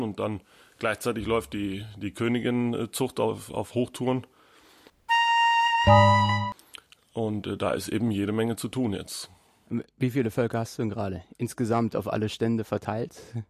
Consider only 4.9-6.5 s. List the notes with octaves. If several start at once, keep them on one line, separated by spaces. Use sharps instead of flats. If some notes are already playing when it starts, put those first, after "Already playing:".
A#5
G#2 D5 G#5 B5 D#6